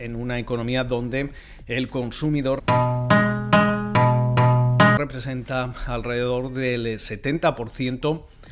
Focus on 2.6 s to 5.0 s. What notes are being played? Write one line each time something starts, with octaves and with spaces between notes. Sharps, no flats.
B2
G#3
G#3
B2
B2
G#3